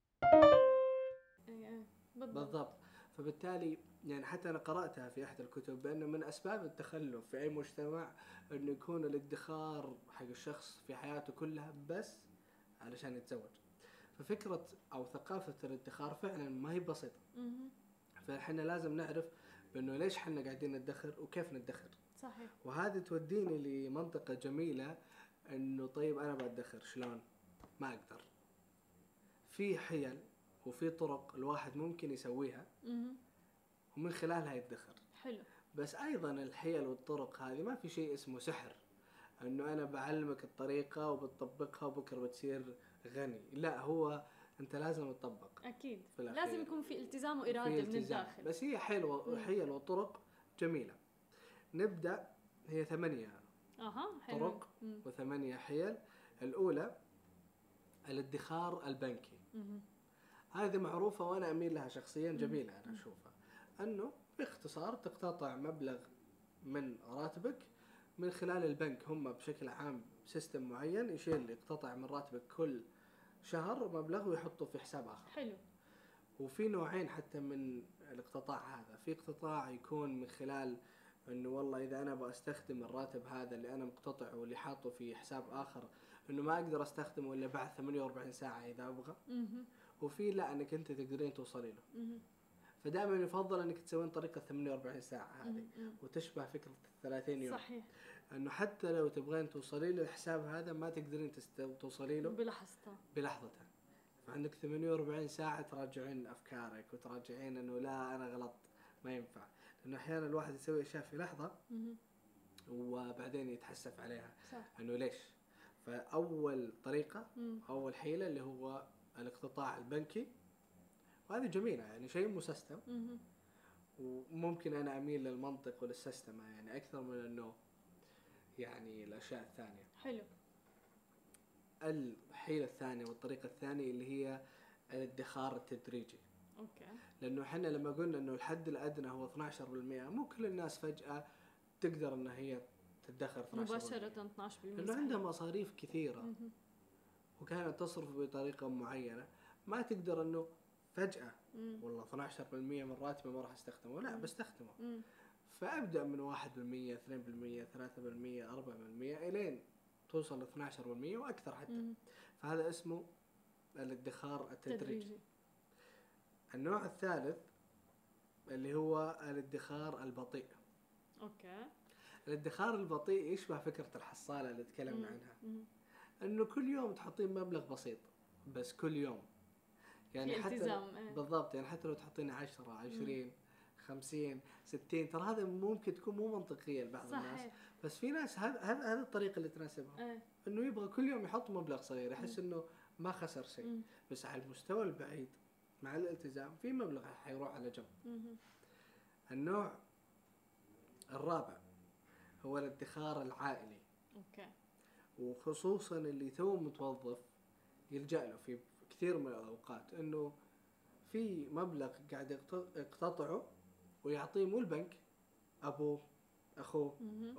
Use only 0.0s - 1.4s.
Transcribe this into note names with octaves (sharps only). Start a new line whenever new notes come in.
F5
D#4
D5
C5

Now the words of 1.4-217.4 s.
إيه، بالضبط. بالضبط. فبالتالي يعني حتى أنا قرأتها في احد الكتب بأنه من أسباب التخلف في أي مجتمع إنه يكون الادخار حق الشخص في حياته كلها بس علشان يتزوج. ففكرة أو ثقافة الادخار فعلا ما هي بسيطة. مهم. فإحنا لازم نعرف بأنه ليش إحنا قاعدين ندخر وكيف ندخر. صحيح. وهذه توديني لمنطقة جميلة إنه طيب أنا بدخر شلون؟ ما أقدر. في حيل وفي طرق الواحد ممكن يسويها. ومن خلالها يدخر. حلو. بس أيضا الحيل والطرق هذه ما في شيء اسمه سحر. انه أنا بعلمك الطريقة وبتطبقها وبكرة بتصير غني. لا هو انت لازم تطبق. أكيد. في. لازم يكون في التزام في وإرادة من التزام. الداخل. بس هي حيل و- حيل وطرق جميلة. نبدأ. هي ثمانية أها حلو. طرق مم. وثمانية حيل. الأولى الادخار البنكي. مهم. هذه معروفة وأنا أميل لها شخصيا جميلة أنا أشوفها. أنه باختصار تقتطع مبلغ من راتبك من خلال البنك هم بشكل عام سيستم معين يشيل يقتطع من راتبك كل شهر مبلغ ويحطه في حساب آخر. حلو. وفي نوعين حتى من الاقتطاع هذا. في اقتطاع يكون من خلال إنه والله إذا أنا بستخدم الراتب هذا اللي أنا مقتطعه واللي حاطه في حساب آخر إنه ما أقدر أستخدمه إلا بعد 48 ساعة إذا أبغى. وفي لا إنك أنت تقدرين توصلي له. فدائما يفضل إنك تسوين طريقة 48 ساعة هذه. وتشبه فكرة ال 30 يوم صحيح إنه حتى لو تبغين توصلي له الحساب هذا ما تقدرين. توصلي له بلحظته بلحظته فعندك 48 ساعة تراجعين أفكارك وتراجعين إنه لا أنا غلط ما ينفع لأنه أحيانا الواحد يسوي أشياء في لحظة. وبعدين يتحسف عليها صح إنه ليش فأول طريقة. أول حيلة اللي هو الاقتطاع البنكي وهذه جميلة يعني شيء مسيستم. وممكن أنا أميل للمنطق وللسيستم يعني أكثر من إنه يعني الأشياء الثانية. حلو. الحيلة الثانية والطريقة الثانية اللي هي الادخار التدريجي. أوكي. لأنه إحنا لما قلنا إنه الحد الأدنى هو 12% مو كل الناس فجأة تقدر انها هي تدخر 12% مباشرة 12% لأنه عندها مصاريف كثيرة. وكانت تصرف بطريقة معينة. ما تقدر إنه مم. والله 12% من راتبي ما راح أستخدمه. لا بستخدمه. مم. فأبدأ من 1% 2% 3% 4% إلين توصل ل 12% وأكثر حتى. مم. فهذا اسمه الادخار التدريجي. تدريجي النوع الثالث اللي هو الادخار البطيء. أوكي. الادخار البطيء يشبه فكرة الحصالة اللي تكلمنا عنها. مم. إنه كل يوم تحطين مبلغ بسيط بس كل يوم. يعني في حتى التزام، إيه. بالضبط يعني حتى لو تحطين 10 20 50 60 ترى هذا ممكن تكون مو منطقيه لبعض الناس. صحيح. بس في ناس هذا هذا الطريقة اللي تناسبهم. إيه. إنه يبغى كل يوم يحط مبلغ صغير يحس إنه ما خسر شيء. بس على المستوى البعيد مع الالتزام في مبلغ حيروح على جنب. النوع الرابع هو الادخار العائلي. أوكي. وخصوصا اللي تو متوظف يلجأ له في كثير من الأوقات إنه في مبلغ قاعد يقت- يقتطعه ويعطيه مو البنك أبوه أخوه مهم.